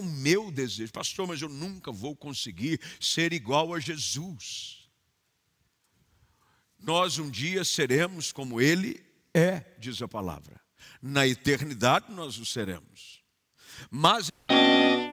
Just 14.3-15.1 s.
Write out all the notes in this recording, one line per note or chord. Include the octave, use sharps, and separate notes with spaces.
B2 C#4 D4 D#5 G5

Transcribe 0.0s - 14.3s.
meu desejo, pastor, mas eu nunca vou conseguir ser igual a Jesus. Nós um dia seremos como Ele é, diz a palavra. Na eternidade nós o seremos. Mas